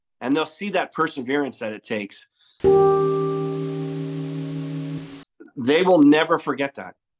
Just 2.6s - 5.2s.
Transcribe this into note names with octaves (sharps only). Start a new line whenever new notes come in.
D#3 C#4 G4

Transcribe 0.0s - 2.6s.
and they'll see that perseverance that it takes,